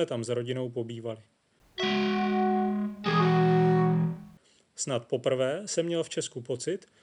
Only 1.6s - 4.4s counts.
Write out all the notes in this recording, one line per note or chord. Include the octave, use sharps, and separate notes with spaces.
G#3 F#4 E5
E3 G#3 G4 G#4
F#4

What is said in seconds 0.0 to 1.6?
tam s rodinou pobývali.